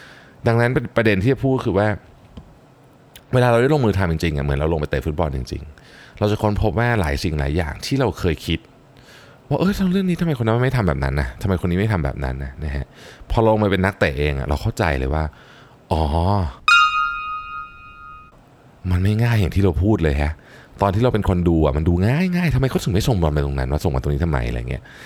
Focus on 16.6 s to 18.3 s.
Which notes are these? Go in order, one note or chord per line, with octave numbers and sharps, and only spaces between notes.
D#6 F6